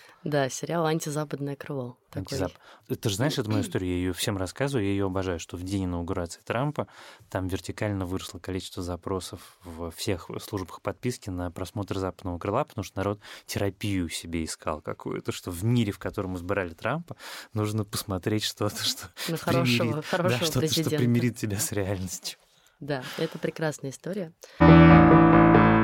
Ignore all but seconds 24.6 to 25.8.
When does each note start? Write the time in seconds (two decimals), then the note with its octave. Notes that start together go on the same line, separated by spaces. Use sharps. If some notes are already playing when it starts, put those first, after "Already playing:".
Already playing: E2 D4
24.68 E3
24.90 A1
25.11 E3
25.32 A1
25.55 A2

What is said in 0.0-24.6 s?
Да, сериал «Антизападное крыло». Антизап... Ты же знаешь эту мою историю, я ее всем рассказываю, я ее обожаю, что в день инаугурации Трампа там вертикально выросло количество запросов в всех службах подписки на просмотр западного крыла, потому что народ терапию себе искал какую-то, что в мире, в котором избрали Трампа, нужно посмотреть что-то, что, ну, хорошего, примирит, хорошего да, что-то, что примирит тебя с реальностью. Да, это прекрасная история.